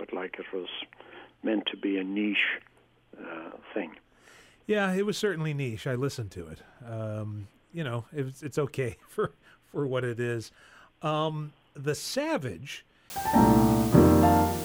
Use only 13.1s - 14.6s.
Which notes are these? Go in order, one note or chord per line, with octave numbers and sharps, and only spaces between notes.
G5
A5
C2 A#2 A3 D4 G5 A#5
F2 D#3 G3 A#3
F5 A5